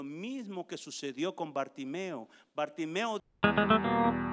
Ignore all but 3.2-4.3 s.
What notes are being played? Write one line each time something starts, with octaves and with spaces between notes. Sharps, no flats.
E2 G#3
G#3
G3
A3
B2 A#3
E2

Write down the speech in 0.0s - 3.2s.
mismo que sucedió con Bartimeo. Bartimeo